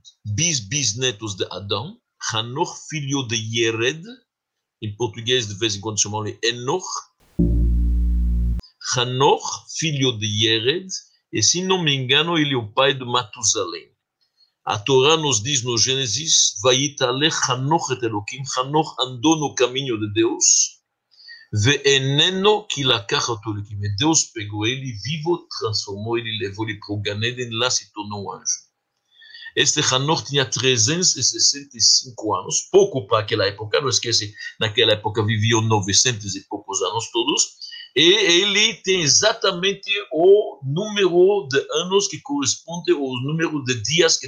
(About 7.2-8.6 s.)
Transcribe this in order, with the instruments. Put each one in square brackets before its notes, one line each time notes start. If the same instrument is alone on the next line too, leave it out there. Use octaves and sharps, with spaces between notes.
[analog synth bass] A#1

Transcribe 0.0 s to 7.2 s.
bis-bisnetos de Adão. Hanoch, filho de Yered. Em português, de vez em quando chamam ele Enoch.